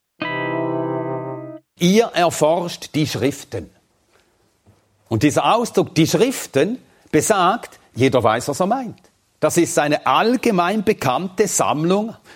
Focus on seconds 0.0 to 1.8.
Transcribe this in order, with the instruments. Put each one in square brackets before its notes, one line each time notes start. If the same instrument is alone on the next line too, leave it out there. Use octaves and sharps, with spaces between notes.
[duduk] C3 [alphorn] E3 [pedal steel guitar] D#4 E4 B5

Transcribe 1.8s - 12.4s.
Ihr erforscht die Schriften. Und dieser Ausdruck, die Schriften, besagt, jeder weiß, was er meint. Das ist eine allgemein bekannte Sammlung